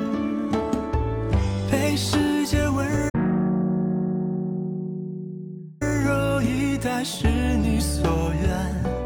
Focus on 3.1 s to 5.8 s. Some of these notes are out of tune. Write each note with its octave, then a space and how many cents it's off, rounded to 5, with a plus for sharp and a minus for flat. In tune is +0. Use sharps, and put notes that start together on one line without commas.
D#3 +0 F#3 +0 A#3 -20